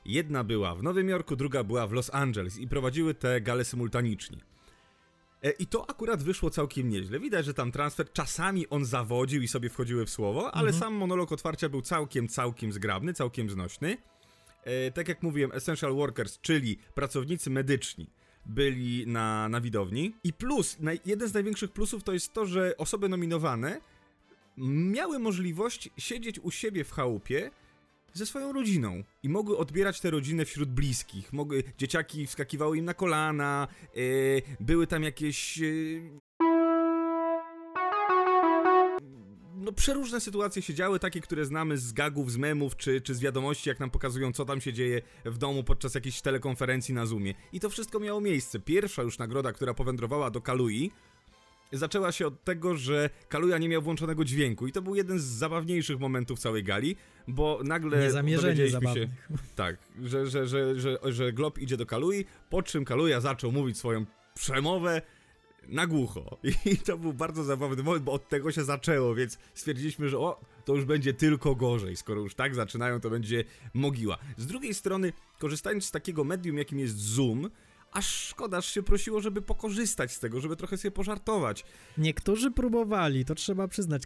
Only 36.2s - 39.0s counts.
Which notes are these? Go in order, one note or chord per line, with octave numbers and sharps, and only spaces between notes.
E4
F#4
G#4
F#4
F#4
E4
F#4